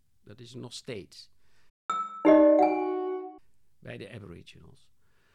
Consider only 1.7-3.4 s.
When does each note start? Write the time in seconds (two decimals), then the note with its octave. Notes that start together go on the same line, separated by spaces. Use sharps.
1.90 E6
2.25 D#4 G4 D5 D#5
2.59 F#4 F#5 G#5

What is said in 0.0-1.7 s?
Dat is er nog steeds